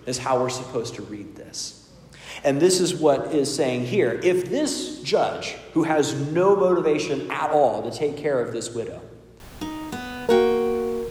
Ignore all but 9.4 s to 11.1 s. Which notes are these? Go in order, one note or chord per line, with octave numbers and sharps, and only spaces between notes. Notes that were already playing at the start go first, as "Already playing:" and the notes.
D#4
B3
A#3 F#4 A#4 G5